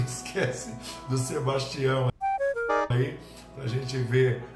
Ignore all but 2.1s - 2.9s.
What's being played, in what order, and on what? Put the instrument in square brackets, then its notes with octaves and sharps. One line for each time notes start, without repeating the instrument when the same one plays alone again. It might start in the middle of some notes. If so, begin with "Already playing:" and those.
[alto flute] G5
C#5
A#4
[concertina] D#4 G#4 D5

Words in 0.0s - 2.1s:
esquece do Sebastião